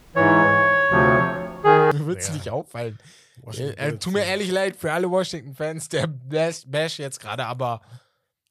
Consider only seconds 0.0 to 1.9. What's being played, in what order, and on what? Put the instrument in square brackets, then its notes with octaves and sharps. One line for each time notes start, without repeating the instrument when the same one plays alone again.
[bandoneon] G#2 E3 C#5
D2 C3 F3
D#3 G#4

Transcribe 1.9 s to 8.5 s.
mir würde es Ja. nicht auffallen. Äh, äh, tut mir ehrlich leid für alle Washington-Fans, der Bash, Bash jetzt gerade, aber,